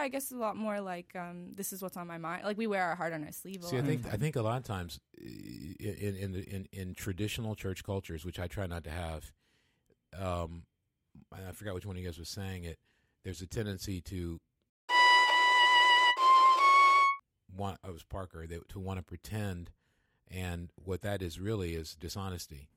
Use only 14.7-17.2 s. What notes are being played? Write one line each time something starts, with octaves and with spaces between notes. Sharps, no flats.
B5
B5
C6
C#6